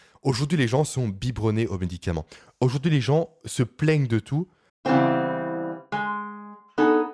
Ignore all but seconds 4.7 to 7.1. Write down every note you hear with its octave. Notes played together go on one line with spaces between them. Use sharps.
C#3 E3 G3 B3 C4 E4
G#3
B3 D#4 G#4 A4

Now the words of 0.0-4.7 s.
Aujourd'hui, les gens sont biberonnés aux médicaments. Aujourd'hui, les gens se plaignent de tout